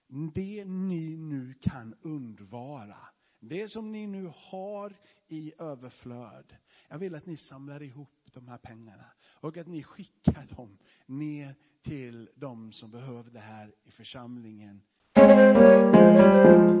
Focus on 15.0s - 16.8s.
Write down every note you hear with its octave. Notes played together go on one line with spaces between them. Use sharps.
G#3 C4 C#5
C#5
C5
G3 A#3 C#5
F3 G#3 C5
C#5
G3
C5
F3 G#3